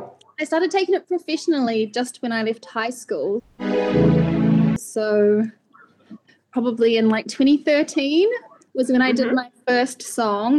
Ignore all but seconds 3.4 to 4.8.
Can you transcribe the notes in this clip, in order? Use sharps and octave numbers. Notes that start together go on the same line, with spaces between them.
G3 B3 D#4 G#4 B4
E2 C#3 E3 A3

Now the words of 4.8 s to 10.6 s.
So probably in like 2013 was when I did Mhm. my first song.